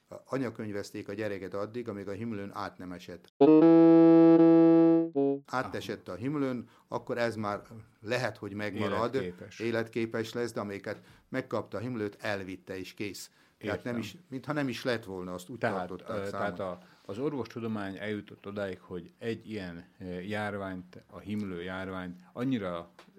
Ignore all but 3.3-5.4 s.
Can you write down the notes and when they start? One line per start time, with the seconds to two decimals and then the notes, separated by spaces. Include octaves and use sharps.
3.41 C#3
3.46 D#3
3.61 E3
4.38 E3
5.16 C#3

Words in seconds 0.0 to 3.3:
anyakönyvezték a gyereket addig, amíg a himlőn át nem esett.